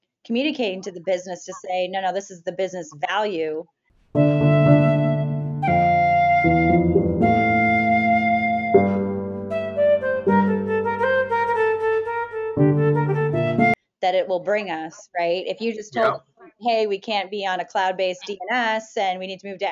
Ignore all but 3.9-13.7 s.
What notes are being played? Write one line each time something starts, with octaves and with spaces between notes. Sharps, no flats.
D3 D4 E5
D3 D4
D3 D4
G5
F2 F3 F5
E2 E3
F2 F3
G2 G3
A2 A3 F5
G2 G3
E5
D5
C5
G2 G3 A#4
A4
A4
A#4
A#4
C5
A#4
A#4
A4
A4
A#4
A4
D3 D4 G4
A4
A#4
G4
A4
A#2 A#3 E5
A3 F5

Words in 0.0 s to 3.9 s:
communicating to the business to say, no, no, this is the business value